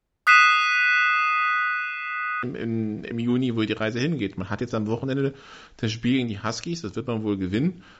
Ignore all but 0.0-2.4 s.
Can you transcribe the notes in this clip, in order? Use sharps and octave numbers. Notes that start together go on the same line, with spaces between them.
D#6 F#6 B6 C7 D#7 E7